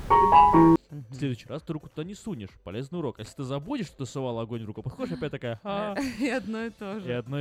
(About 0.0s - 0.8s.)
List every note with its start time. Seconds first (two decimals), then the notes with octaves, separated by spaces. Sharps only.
0.10 A#5 C#6
0.21 G3
0.32 G#5 B5
0.53 E3 A#5 C#6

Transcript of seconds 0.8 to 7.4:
Мгм. В следующий раз ты руку туда не сунешь, полезный урок. Если ты забудешь, что ты сувала огонь в руку, подходишь опять такая, «А». И одно и то же. И одно